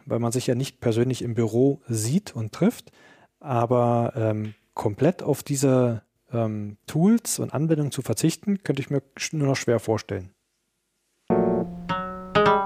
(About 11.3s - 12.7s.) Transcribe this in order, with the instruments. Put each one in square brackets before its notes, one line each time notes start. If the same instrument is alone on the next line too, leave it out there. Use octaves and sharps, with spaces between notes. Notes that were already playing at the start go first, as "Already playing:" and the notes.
Already playing: [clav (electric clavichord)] A#2 F#3 A3 [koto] F3
[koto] F#3
G#3
G3